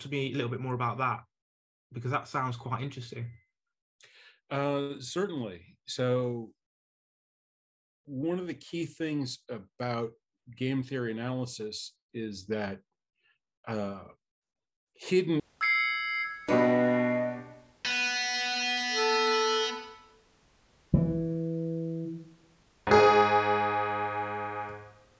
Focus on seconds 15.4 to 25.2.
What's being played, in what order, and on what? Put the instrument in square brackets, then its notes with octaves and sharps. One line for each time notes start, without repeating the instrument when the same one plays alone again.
[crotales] E6 G#6 C7 C#7
[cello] B2 [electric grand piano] D4 F#4 G4 [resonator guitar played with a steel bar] B4 [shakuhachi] D#5
[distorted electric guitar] B3
[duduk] A4
[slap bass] E3
[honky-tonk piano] G#2 G#4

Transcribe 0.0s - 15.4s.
to me a little bit more about that, because that sounds quite interesting. Uh, certainly. So, one of the key things about game theory analysis is that uh, hidden